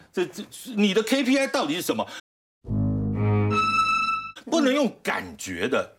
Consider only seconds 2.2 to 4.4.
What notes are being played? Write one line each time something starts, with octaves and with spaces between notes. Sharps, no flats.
G#1
G#2
E6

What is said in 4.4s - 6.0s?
不能用感觉的。